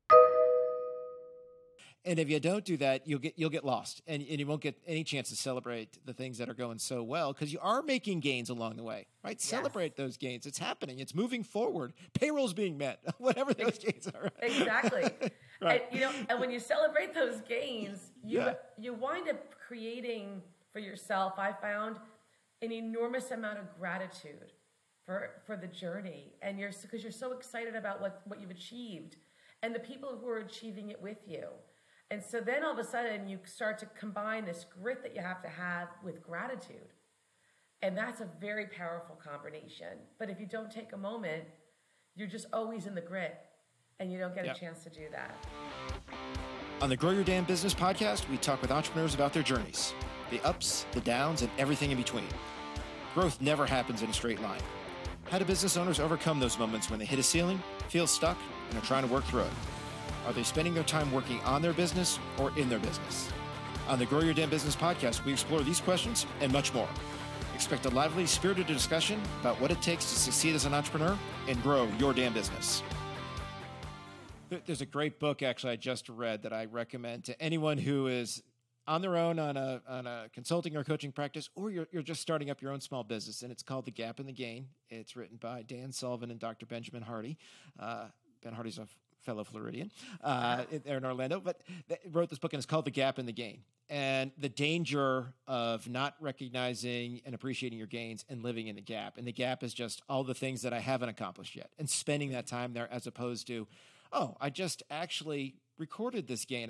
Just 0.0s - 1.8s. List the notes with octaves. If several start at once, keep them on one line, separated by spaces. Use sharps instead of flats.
B4 D#5 D#6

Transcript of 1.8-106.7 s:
And if you don't do that, you'll get you'll get lost, and, and you won't get any chance to celebrate the things that are going so well because you are making gains along the way, right? Yes. Celebrate those gains. It's happening. It's moving forward. Payroll's being met, whatever those gains are. exactly. right. And, you know, and when you celebrate those gains, you yeah. you wind up creating for yourself. I found an enormous amount of gratitude for for the journey, and you're because you're so excited about what what you've achieved, and the people who are achieving it with you. And so then all of a sudden you start to combine this grit that you have to have with gratitude. And that's a very powerful combination. But if you don't take a moment, you're just always in the grit and you don't get yep. a chance to do that. On the Grow Your Damn Business podcast, we talk with entrepreneurs about their journeys, the ups, the downs, and everything in between. Growth never happens in a straight line. How do business owners overcome those moments when they hit a ceiling, feel stuck, and are trying to work through it? Are they spending their time working on their business or in their business? On the Grow Your Damn Business podcast, we explore these questions and much more. Expect a lively, spirited discussion about what it takes to succeed as an entrepreneur and grow your damn business. There's a great book actually I just read that I recommend to anyone who is on their own on a on a consulting or coaching practice, or you're you're just starting up your own small business, and it's called The Gap and the Gain. It's written by Dan Sullivan and Dr. Benjamin Hardy. Uh, ben Hardy's a fellow Floridian uh, there in Orlando, but wrote this book and it's called The Gap in the Gain. And the danger of not recognizing and appreciating your gains and living in the gap. And the gap is just all the things that I haven't accomplished yet and spending that time there as opposed to, oh, I just actually recorded this gain.